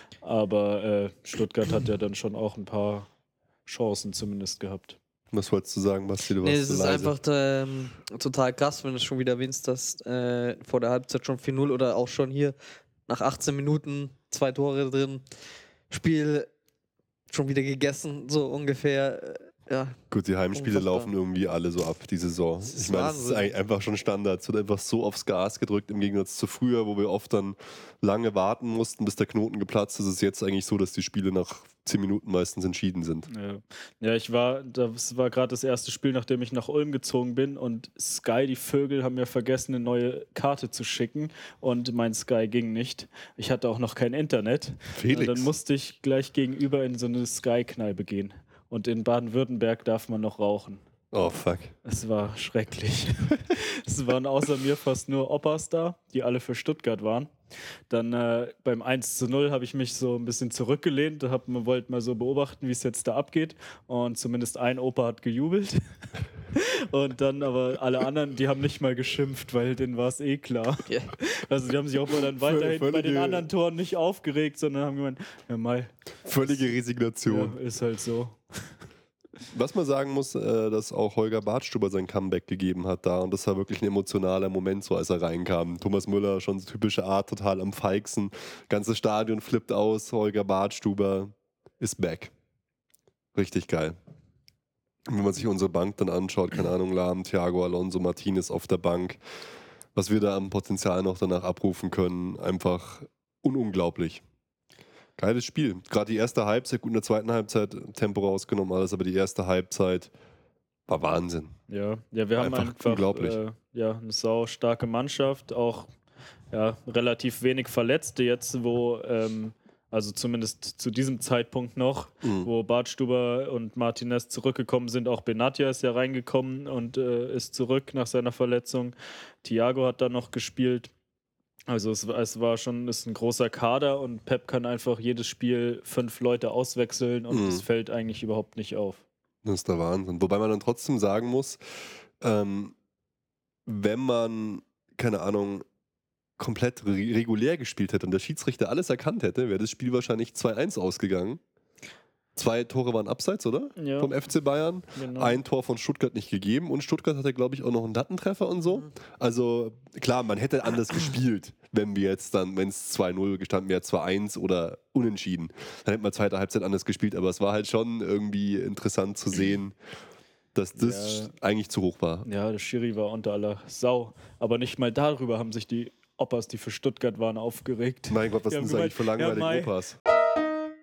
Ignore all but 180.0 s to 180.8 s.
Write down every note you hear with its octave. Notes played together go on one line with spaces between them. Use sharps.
A#4 D#5 E5
D#4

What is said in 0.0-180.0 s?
Aber äh, Stuttgart hat ja dann schon auch ein paar Chancen zumindest gehabt. Was wolltest du sagen, Basti? Du nee, es ist leise. einfach ähm, total krass, wenn du schon wieder erwähnst, dass äh, vor der Halbzeit schon 4-0 oder auch schon hier nach 18 Minuten zwei Tore drin, Spiel schon wieder gegessen, so ungefähr. Äh, ja, Gut, die Heimspiele unfassbar. laufen irgendwie alle so ab, die Saison. Ich meine, es ist einfach schon Standard. Es wird einfach so aufs Gas gedrückt im Gegensatz zu früher, wo wir oft dann lange warten mussten, bis der Knoten geplatzt ist. Es ist jetzt eigentlich so, dass die Spiele nach zehn Minuten meistens entschieden sind. Ja, ja ich war, das war gerade das erste Spiel, nachdem ich nach Ulm gezogen bin und Sky, die Vögel, haben mir vergessen, eine neue Karte zu schicken und mein Sky ging nicht. Ich hatte auch noch kein Internet. Felix. Und dann musste ich gleich gegenüber in so eine Sky-Kneipe gehen. Und in Baden-Württemberg darf man noch rauchen. Oh, fuck. Es war schrecklich. es waren außer mir fast nur Oppas da, die alle für Stuttgart waren. Dann äh, beim 1 zu 0 habe ich mich so ein bisschen zurückgelehnt, hab, wollte mal so beobachten, wie es jetzt da abgeht. Und zumindest ein Opa hat gejubelt. Und dann aber alle anderen, die haben nicht mal geschimpft, weil denen war es eh klar. Yeah. Also die haben sich auch mal dann weiterhin Völlige, bei den anderen Toren nicht aufgeregt, sondern haben gemeint, ja mal. Völlige Resignation. Ja, ist halt so. Was man sagen muss, äh, dass auch Holger Bartstuber sein Comeback gegeben hat da und das war wirklich ein emotionaler Moment, so als er reinkam. Thomas Müller schon typische Art, total am feigsten. Ganzes Stadion flippt aus, Holger Bartstuber ist back. Richtig geil. Wenn man sich unsere Bank dann anschaut, keine Ahnung, Lahm, Thiago Alonso, Martinez auf der Bank, was wir da am Potenzial noch danach abrufen können, einfach ununglaublich. Geiles Spiel. Gerade die erste Halbzeit, gut in der zweiten Halbzeit Tempo rausgenommen, alles, aber die erste Halbzeit war Wahnsinn. Ja, ja wir haben einfach, einfach unglaublich. Äh, ja, eine sau starke Mannschaft, auch ja, relativ wenig Verletzte jetzt, wo ähm, also zumindest zu diesem Zeitpunkt noch, mhm. wo Bartstuber und Martinez zurückgekommen sind. Auch Benatia ist ja reingekommen und äh, ist zurück nach seiner Verletzung. Thiago hat da noch gespielt. Also es, es war schon ist ein großer Kader und Pep kann einfach jedes Spiel fünf Leute auswechseln und es mhm. fällt eigentlich überhaupt nicht auf. Das ist der Wahnsinn. Wobei man dann trotzdem sagen muss, ähm, wenn man, keine Ahnung, komplett regulär gespielt hätte und der Schiedsrichter alles erkannt hätte, wäre das Spiel wahrscheinlich 2-1 ausgegangen. Zwei Tore waren abseits, oder? Ja. Vom FC Bayern. Genau. Ein Tor von Stuttgart nicht gegeben und Stuttgart hatte, glaube ich, auch noch einen Lattentreffer und so. Mhm. Also klar, man hätte anders gespielt, wenn wir jetzt dann, wenn es 2-0 gestanden wäre, 2-1 oder unentschieden. Dann hätte man zweite Halbzeit anders gespielt, aber es war halt schon irgendwie interessant zu sehen. dass das ja. eigentlich zu hoch war. Ja, der Schiri war unter aller Sau. Aber nicht mal darüber haben sich die Opas, die für Stuttgart waren, aufgeregt. Mein Gott, was sind das eigentlich für langweilige ja, Opas?